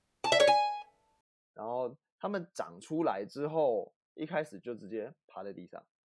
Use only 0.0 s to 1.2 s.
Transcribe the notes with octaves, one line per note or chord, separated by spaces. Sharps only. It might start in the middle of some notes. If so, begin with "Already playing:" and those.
A5
E5
C#5
G#5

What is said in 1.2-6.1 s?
然后他们长出来之后，一开始就直接趴在地上，